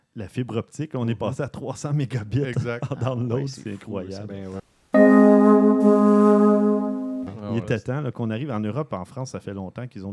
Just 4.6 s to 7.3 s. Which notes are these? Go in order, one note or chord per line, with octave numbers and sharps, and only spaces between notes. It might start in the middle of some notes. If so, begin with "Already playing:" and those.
G#3 C4 D#5
G#3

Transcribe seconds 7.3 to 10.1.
Ah Il était temps qu'on arrive en Europe, en France, ça fait longtemps qu'ils ont